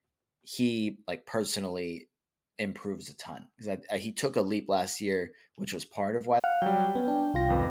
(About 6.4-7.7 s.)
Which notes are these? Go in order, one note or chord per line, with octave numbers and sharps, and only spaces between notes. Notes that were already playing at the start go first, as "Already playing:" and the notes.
F5 F#5
F#3 G3 G5
B3 C#4
D4
C2 F4 A#6
G#1 F2 B4